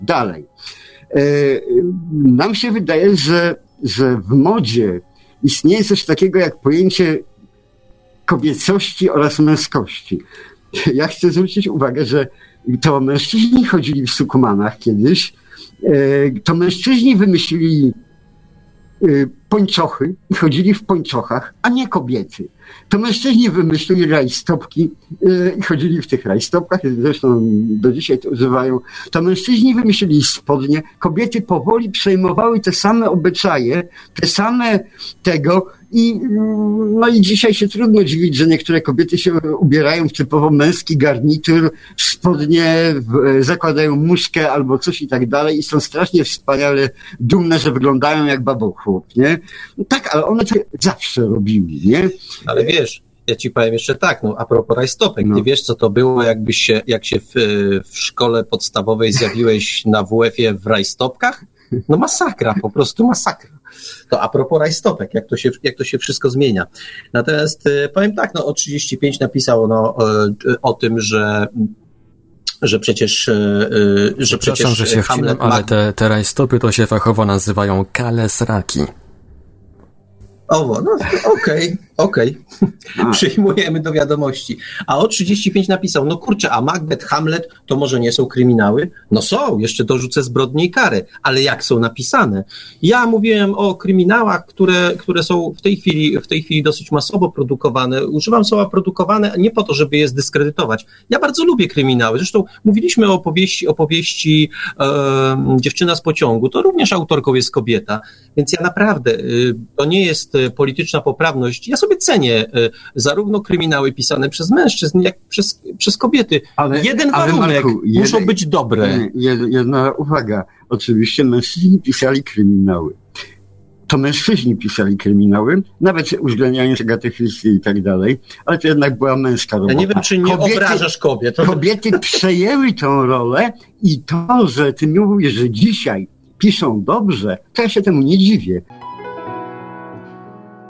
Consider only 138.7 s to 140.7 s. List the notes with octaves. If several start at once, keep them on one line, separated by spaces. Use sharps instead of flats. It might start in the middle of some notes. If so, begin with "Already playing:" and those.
Already playing: B2 G#5
B5
F#3
G#4
B4
E4
B2 F#4
F#3
B2
G#3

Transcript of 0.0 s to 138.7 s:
Dalej. E, nam się wydaje, że, że w modzie istnieje coś takiego jak pojęcie kobiecości oraz męskości. Ja chcę zwrócić uwagę, że to mężczyźni chodzili w sukumanach kiedyś, e, to mężczyźni wymyślili pończochy i chodzili w pończochach, a nie kobiety. To mężczyźni wymyślili rajstopki yy, i chodzili w tych rajstopkach, zresztą do dzisiaj to używają. To mężczyźni wymyślili spodnie, kobiety powoli przejmowały te same obyczaje, te same tego i, no i dzisiaj się trudno dziwić, że niektóre kobiety się ubierają w typowo męski garnitur, spodnie, zakładają muszkę albo coś i tak dalej i są strasznie wspaniale dumne, że wyglądają jak babochłop, nie? No tak, ale one to zawsze robiły, nie? Ale wiesz, ja ci powiem jeszcze tak, no a propos rajstopek, no. ty wiesz co to było, jakbyś się, jak się w, w szkole podstawowej zjawiłeś na WF-ie w rajstopkach? No masakra, po prostu masakra. To a propos rajstopek, jak to się, jak to się wszystko zmienia. Natomiast e, powiem tak, no o 35 napisał no, o, o tym, że że przecież, e, że przecież że się Hamlet wcinam, ale te, te rajstopy to się fachowo nazywają kalesraki. Owo, no okej, okay, okej. Okay. Przyjmujemy do wiadomości. A o 35 napisał, no kurczę, a Macbeth, Hamlet to może nie są kryminały? No są, jeszcze dorzucę zbrodnie i kary, ale jak są napisane? Ja mówiłem o kryminałach, które, które są w tej, chwili, w tej chwili dosyć masowo produkowane. Używam słowa produkowane nie po to, żeby je zdyskredytować. Ja bardzo lubię kryminały. Zresztą mówiliśmy o opowieści, opowieści e, Dziewczyna z pociągu. To również autorką jest kobieta. Więc ja naprawdę, y, to nie jest polityczna poprawność. Ja sobie cenię y, zarówno kryminały pisane przez mężczyzn, jak przez, przez kobiety. Ale, Jeden ale warunek, Marku, muszą być dobre. Jedna uwaga. Oczywiście mężczyźni pisali kryminały to mężczyźni pisali kryminały, nawet uwzględniając Christie i tak dalej, ale to jednak była męska robota. Ja nie wiem, czy nie kobiety, obrażasz kobiet. Kobiety przejęły tą rolę i to, że ty mówisz, że dzisiaj piszą dobrze, to ja się temu nie dziwię.